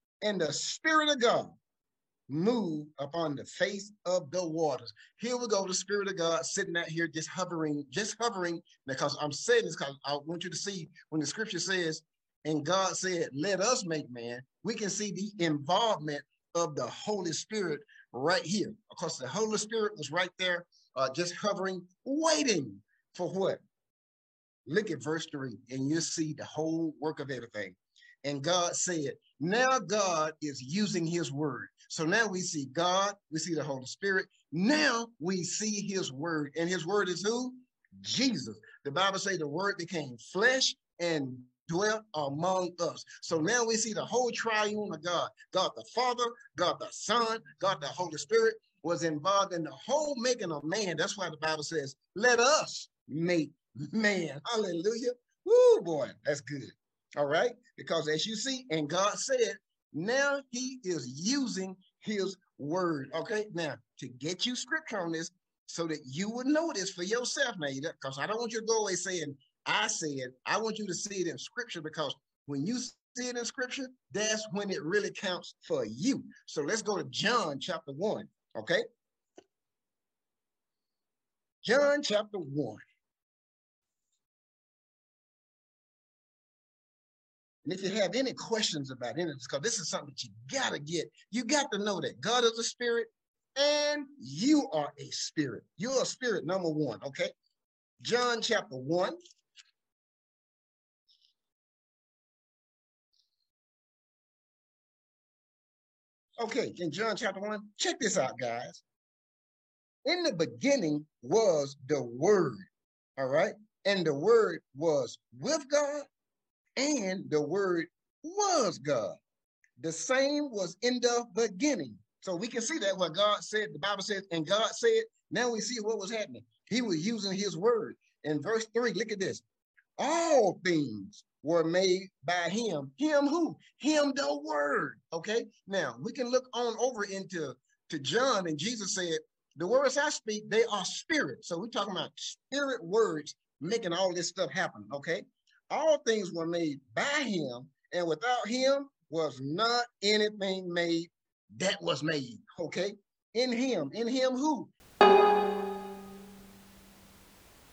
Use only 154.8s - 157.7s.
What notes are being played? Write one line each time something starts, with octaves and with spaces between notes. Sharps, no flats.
G3 G#4